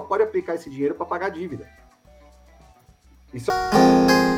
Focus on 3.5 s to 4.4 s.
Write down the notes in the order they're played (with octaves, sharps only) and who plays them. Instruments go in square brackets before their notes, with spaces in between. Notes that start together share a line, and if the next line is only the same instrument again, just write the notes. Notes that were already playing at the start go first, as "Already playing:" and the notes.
Already playing: [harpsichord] F#4 A#4
F2 D#3 G#3
G#4 C5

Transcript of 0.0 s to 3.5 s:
pode aplicar esse dinheiro para pagar a dívida. Isso